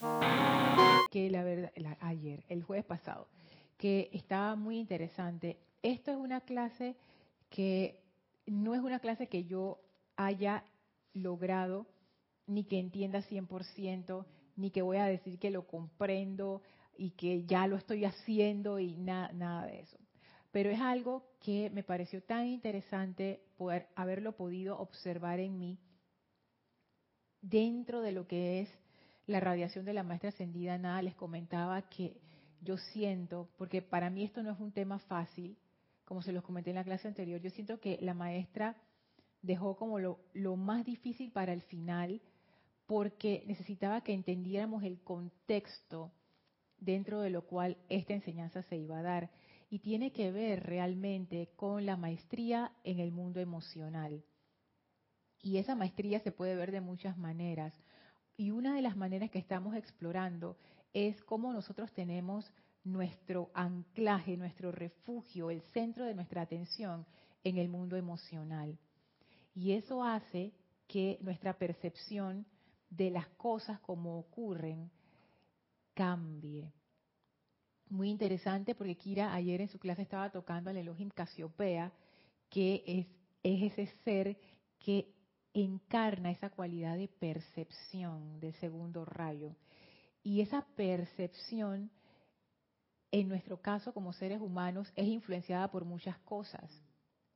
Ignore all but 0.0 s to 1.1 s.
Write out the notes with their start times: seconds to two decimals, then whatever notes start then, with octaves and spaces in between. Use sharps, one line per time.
0.01 D#3 A#3
0.22 E2 C3
0.36 G#2 C#4
0.78 F#4 A#4 B4 C#5 C6